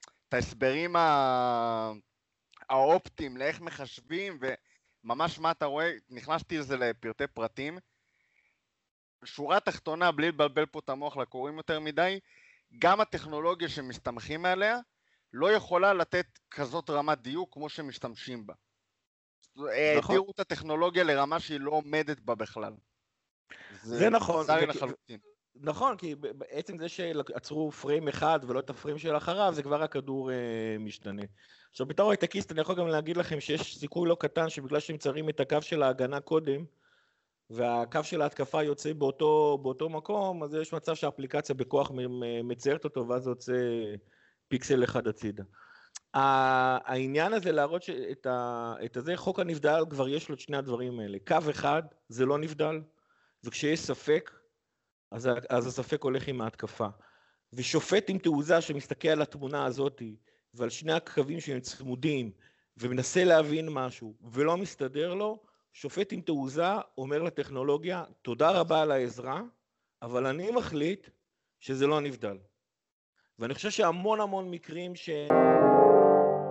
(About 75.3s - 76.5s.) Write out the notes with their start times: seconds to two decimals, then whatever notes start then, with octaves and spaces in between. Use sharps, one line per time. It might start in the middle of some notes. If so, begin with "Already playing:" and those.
Already playing: F2 C3 D#3
75.58 G2 D3 F3 G#4
75.93 G4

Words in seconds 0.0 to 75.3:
את ההסברים ה, האופטיים לאיך מחשבים, וממש מה אתה רואה, נכנסתי לזה לפרטי פרטים. שורה תחתונה, בלי לבלבל פה את המוח לקוראים יותר מדי, גם הטכנולוגיה שמסתמכים עליה, לא יכולה לתת כזאת רמת דיוק כמו שמשתמשים בה. נכון. העבירו את הטכנולוגיה לרמה שהיא לא עומדת בה בכלל. זה נכון, צר לי זה- לחלוטין. נכון, כי בעצם זה שעצרו פריים אחד ולא את הפריים של אחריו, זה כבר הכדור אה, משתנה. עכשיו, בתור הייטקיסט אני יכול גם להגיד לכם שיש סיכוי לא קטן שבגלל שהם צרים את הקו של ההגנה קודם, והקו של ההתקפה יוצא באותו, באותו מקום, אז יש מצב שהאפליקציה בכוח מציירת אותו, ואז זה יוצא פיקסל אחד הצידה. העניין הזה להראות שאת ה, את הזה, חוק הנבדל כבר יש לו את שני הדברים האלה. קו אחד זה לא נבדל, וכשיש ספק, אז, אז הספק הולך עם ההתקפה. ושופט עם תעוזה שמסתכל על התמונה הזאת ועל שני הקווים שהם צמודים ומנסה להבין משהו ולא מסתדר לו, שופט עם תעוזה אומר לטכנולוגיה, תודה רבה על העזרה, אבל אני מחליט שזה לא נבדל. ואני חושב שהמון המון מקרים ש,